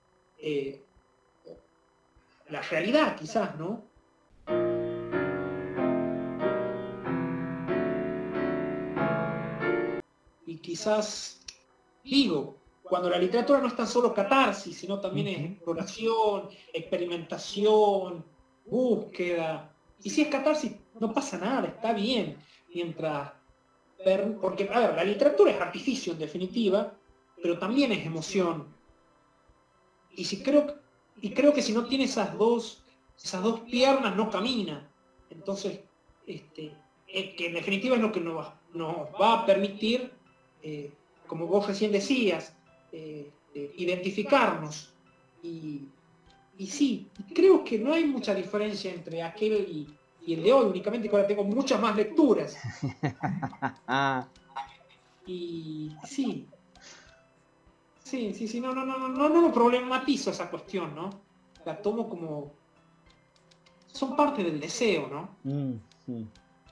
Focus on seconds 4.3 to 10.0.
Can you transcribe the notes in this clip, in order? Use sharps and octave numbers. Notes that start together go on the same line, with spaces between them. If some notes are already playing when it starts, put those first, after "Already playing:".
A#2 F3 A#3 D#4
F#2 C#3 F#3 B3 D4
C3 F3 A3 C4 D#4
B2 G3 A#3 D#4
F2 C3 E3
F2 D3 F#3 A3
F2 D3 F#3 A3
C#2 C#3 E3 A3 C#4
F#3 A#3 D4 F4 A4